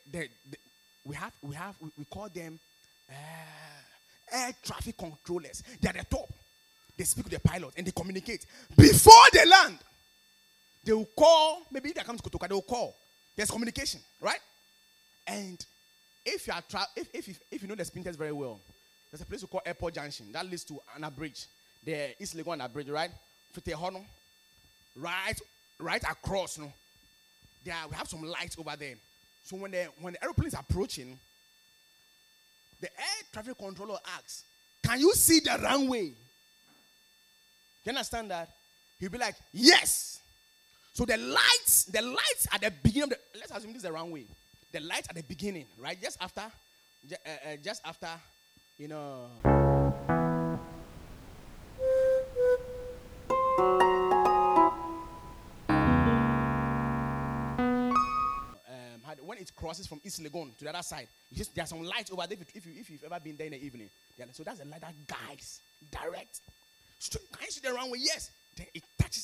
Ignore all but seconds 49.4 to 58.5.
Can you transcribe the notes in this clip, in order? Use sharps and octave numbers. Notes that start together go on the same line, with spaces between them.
C#2 C#3 A4
E3 B3
C5
B4
C5
F#3
A#5
G#5
D#6
E4
C#2 D#4 D#5 G5
E2 B3
A#3
B3
C#6 D#6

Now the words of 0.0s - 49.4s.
the, the we have, we have, we, we call them uh, air traffic controllers. They're the top. They speak to the pilot and they communicate. Before they land, they will call, maybe they come to Kotoka, they will call. There's communication, right? And if you are tra- if, if, if, if you know the Spintex very well, there's a place we call Airport Junction that leads to an bridge. The East Legon bridge, right? Fitehono. Right, right across, no. There we have some lights over there. So when the when the aeroplane is approaching, the air traffic controller asks, Can you see the runway? You understand that? he'll be like, Yes. So the lights, the lights at the beginning of the let's assume this is the wrong way. The lights at the beginning, right? Just after, uh, uh, just after, you know,